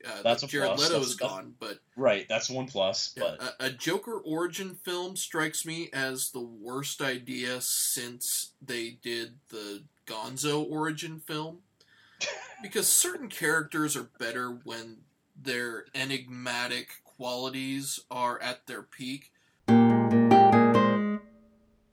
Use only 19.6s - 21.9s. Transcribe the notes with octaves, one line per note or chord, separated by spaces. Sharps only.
A#2 G4
G#3
A#2
G#3 G4
A#2 G#4
G#3 C5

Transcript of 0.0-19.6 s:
Uh, That's that Jared plus. Leto That's- is that's- gone, but right. That's one plus. But a, a Joker origin film strikes me as the worst idea since they did the Gonzo origin film. Because certain characters are better when their enigmatic qualities are at their peak.